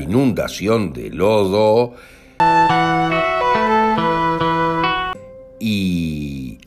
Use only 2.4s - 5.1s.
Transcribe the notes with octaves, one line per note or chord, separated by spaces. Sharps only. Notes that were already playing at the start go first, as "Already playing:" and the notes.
Already playing: E3 A5
E3 F#5
F#4 E5
B4
A3
A4
E3 B4
E3 B4
F#4